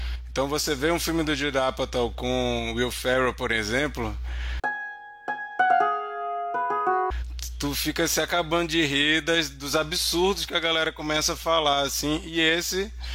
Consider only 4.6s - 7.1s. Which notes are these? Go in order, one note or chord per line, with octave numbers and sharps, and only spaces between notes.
G#5
G#5
F#5
F5
G#4
B4
G#4
F#4